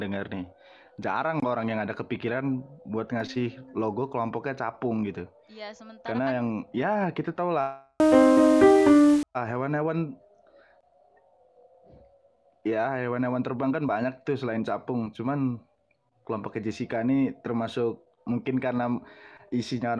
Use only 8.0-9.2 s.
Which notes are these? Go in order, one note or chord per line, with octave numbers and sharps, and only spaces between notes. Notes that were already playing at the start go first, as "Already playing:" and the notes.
Already playing: D#4
C4
D#4
G4
D4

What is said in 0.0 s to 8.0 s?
dengar nih. Jarang orang yang ada kepikiran buat ngasih logo kelompoknya capung gitu. Iya, sementara Karena kan yang ya kita tahu lah